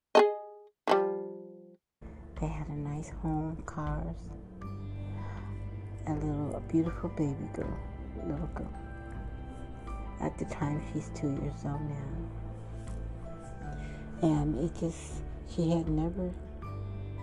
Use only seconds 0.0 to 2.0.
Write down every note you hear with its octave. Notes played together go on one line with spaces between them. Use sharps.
G#4 A4 D#5
E3 F3 G3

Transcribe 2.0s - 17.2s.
They had a nice home, cars, a little, a beautiful baby girl, little girl. At the time, she's two years old now. And it just, she had never